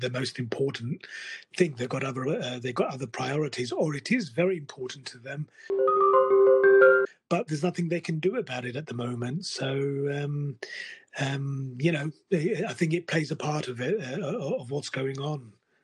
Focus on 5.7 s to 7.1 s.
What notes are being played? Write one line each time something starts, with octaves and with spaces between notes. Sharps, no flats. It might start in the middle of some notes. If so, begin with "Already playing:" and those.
Already playing: G4
C5
D#6
G4 D6
C5 C6
G4
C5
G4 G6
C5 F6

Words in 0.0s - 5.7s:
the, most important thing. They've got other uh, they've got other priorities, or it is very important to them,